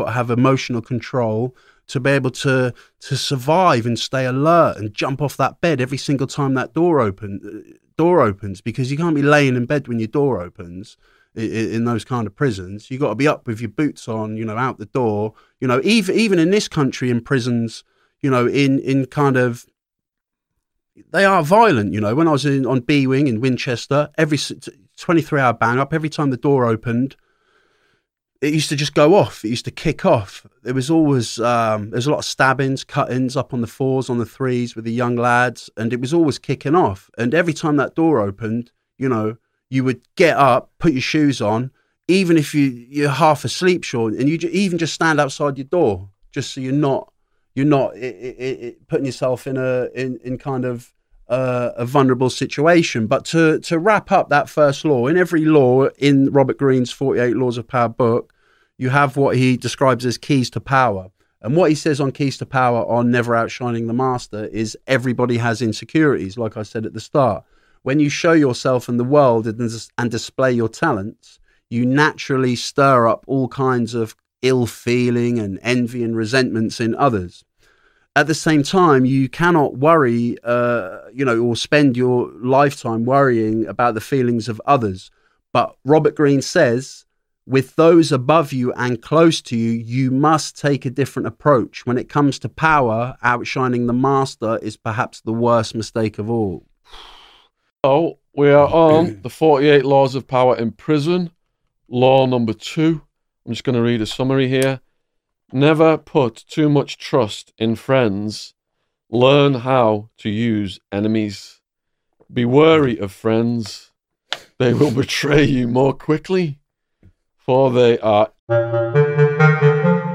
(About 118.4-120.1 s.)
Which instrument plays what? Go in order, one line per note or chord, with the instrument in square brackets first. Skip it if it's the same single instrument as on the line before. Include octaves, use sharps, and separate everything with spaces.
[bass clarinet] A#2
A#2
D3
D3
D#3
D3
F3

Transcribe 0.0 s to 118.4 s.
to have emotional control to be able to to survive and stay alert and jump off that bed every single time that door open uh, door opens because you can't be laying in bed when your door opens in, in those kind of prisons. You've got to be up with your boots on, you know, out the door. You know, even even in this country, in prisons, you know, in in kind of they are violent. You know, when I was in on B wing in Winchester, every twenty three hour bang up, every time the door opened, it used to just go off. It used to kick off. There was always um, there's a lot of stabbings, cuttings up on the fours, on the threes with the young lads, and it was always kicking off. And every time that door opened, you know, you would get up, put your shoes on, even if you you're half asleep, Shaun, and you even just stand outside your door, just so you're not you're not it, it, it, putting yourself in a in in kind of uh, a vulnerable situation. But to to wrap up that first law, in every law in Robert Greene's 48 Laws of Power book, you have what he describes as keys to power. And what he says on keys to power on never outshining the master is everybody has insecurities, like I said at the start. When you show yourself in the world and, and display your talents, you naturally stir up all kinds of ill feeling and envy and resentments in others at the same time, you cannot worry, uh, you know, or spend your lifetime worrying about the feelings of others. But Robert Greene says, with those above you and close to you, you must take a different approach. When it comes to power, outshining the master is perhaps the worst mistake of all. Oh, we are on the 48 Laws of Power in Prison, law number two. I'm just going to read a summary here. Never put too much trust in friends. Learn how to use enemies. Be wary of friends. They will betray you more quickly, for they are